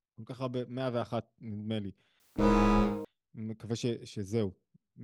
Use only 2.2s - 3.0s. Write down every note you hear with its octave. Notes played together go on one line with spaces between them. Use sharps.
D1 G#2 E3 B3 C#4 D#4 A#4 C5